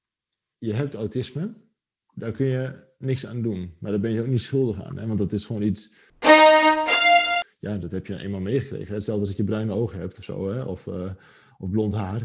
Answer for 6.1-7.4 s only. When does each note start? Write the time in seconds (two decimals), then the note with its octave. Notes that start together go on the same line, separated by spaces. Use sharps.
6.25 D#4
6.89 F5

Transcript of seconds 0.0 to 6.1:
je hebt autisme, daar kun je niks aan doen. Maar daar ben je ook niet schuldig aan. Hè? Want dat is gewoon iets,